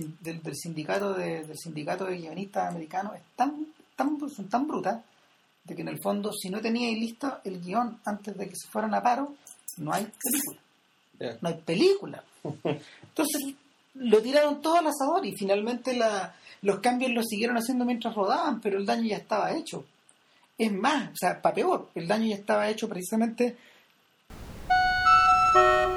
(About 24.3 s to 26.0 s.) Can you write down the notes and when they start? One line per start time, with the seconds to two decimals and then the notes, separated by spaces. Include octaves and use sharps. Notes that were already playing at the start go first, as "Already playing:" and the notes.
24.70 F#5
25.05 E6
25.55 F#4 D#5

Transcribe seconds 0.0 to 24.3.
del- del sindicato de, del sindicato de guionistas americanos es tan, son tan brutas de que en el fondo si no teníais listo el guion antes de que se fueran a paro no hay película Ya. no hay película entonces lo tiraron todo al asador y finalmente la, los cambios los siguieron haciendo mientras rodaban pero el daño ya estaba hecho es más, o sea, para peor, el daño ya estaba hecho precisamente